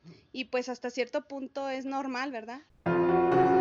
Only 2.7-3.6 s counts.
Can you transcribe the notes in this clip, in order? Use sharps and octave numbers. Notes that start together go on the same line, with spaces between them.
F2 F4
F#4
C#3 F#3 F#4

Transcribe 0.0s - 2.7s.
y pues hasta cierto punto es normal, ¿verdad?